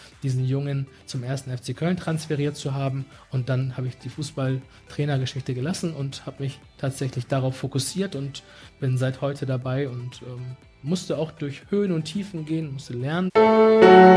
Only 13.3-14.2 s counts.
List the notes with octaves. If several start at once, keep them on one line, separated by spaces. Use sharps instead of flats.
A3 A4
F#3 F#4